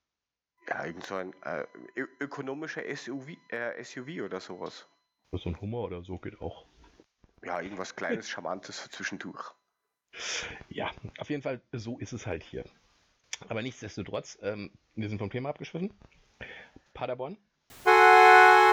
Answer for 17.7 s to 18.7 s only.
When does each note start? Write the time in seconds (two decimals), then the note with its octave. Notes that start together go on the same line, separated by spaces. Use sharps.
17.87 F#4 A4 F#5 G#5 C6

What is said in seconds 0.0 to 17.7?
Ja, irgend so ein äh, ökonomischer SUV, äh, SUV oder sowas. So ein Hummer oder so geht auch. Ja, irgendwas Kleines, Charmantes für zwischendurch. Ja, auf jeden Fall, so ist es halt hier. Aber nichtsdestotrotz, ähm, wir sind vom Thema abgeschwiffen. Paderborn,